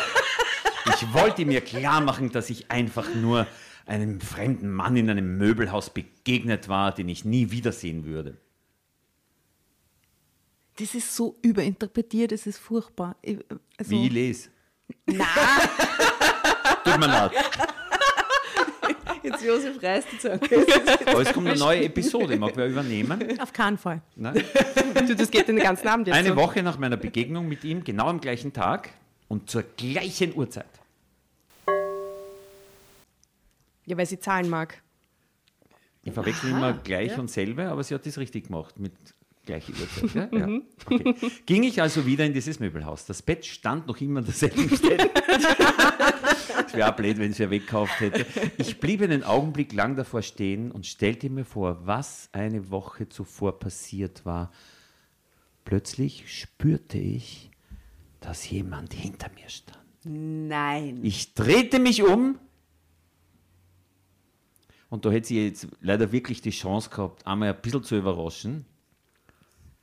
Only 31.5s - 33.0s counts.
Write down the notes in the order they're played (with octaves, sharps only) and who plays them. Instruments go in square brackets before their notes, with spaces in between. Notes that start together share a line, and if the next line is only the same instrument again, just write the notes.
[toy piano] G4 D5 F5 F#5 C#6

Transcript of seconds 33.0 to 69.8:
Ja, weil sie zahlen mag. Ich verwechsel immer gleich und selbe, aber sie hat das richtig gemacht mit gleiche Uhrzeit. Ja? Ja. Okay. Ging ich also wieder in dieses Möbelhaus. Das Bett stand noch immer an derselben Stelle. Es wäre blöd, wenn sie ja wegkauft hätte. Ich blieb einen Augenblick lang davor stehen und stellte mir vor, was eine Woche zuvor passiert war. Plötzlich spürte ich, dass jemand hinter mir stand. Nein. Ich drehte mich um und da hätte sie jetzt leider wirklich die Chance gehabt, einmal ein bisschen zu überraschen.